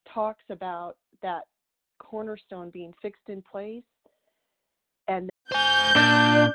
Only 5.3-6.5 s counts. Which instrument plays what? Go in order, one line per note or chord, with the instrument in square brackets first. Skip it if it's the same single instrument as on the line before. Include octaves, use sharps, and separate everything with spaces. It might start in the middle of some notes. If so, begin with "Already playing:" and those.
[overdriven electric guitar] C5 G#5 [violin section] G6
[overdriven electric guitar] A#2 [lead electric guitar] D4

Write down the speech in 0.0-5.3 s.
talks about that cornerstone being fixed in place, and